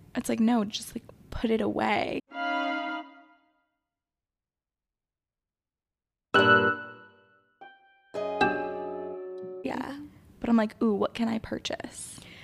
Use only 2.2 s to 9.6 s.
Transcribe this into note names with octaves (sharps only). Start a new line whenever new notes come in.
C#4 D#4 F5 B5
G2 A#2 E6 F#6
G5
F#2 G#4 D#5
F#3 D4 G4 D5 E6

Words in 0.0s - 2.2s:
it's like no, just like put it away.